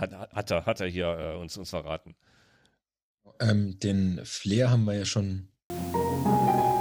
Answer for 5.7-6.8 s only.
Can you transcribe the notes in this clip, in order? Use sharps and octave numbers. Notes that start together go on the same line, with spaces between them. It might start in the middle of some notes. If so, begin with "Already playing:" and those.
Already playing: F1 F4 F5
F2
F1 A#4 A#5
C#3
C2 G#4 G#5
B2
G5
G#5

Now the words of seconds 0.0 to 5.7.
Hat, hat, er, hat er hier äh, uns, uns verraten. Ähm, den Flair haben wir ja schon